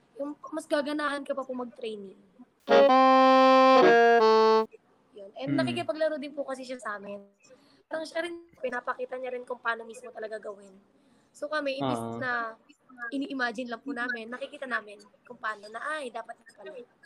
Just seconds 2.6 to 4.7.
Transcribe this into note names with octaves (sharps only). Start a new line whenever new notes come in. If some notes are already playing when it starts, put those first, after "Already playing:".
G#3 A#3 C#4
C4
B3
D#3 F#3 A#3
A3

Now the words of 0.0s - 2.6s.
Yung mas gaganahan ka pa po mag-training.